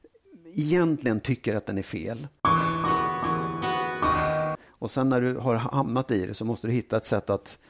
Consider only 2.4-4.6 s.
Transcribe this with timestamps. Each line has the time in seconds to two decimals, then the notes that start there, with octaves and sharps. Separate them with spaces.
2.45 E3 C#6
2.84 B3 F#4 C#6
3.23 E3 C#6
3.62 B3 F#4
4.02 D#3 C#6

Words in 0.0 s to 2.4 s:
egentligen tycker att den är fel.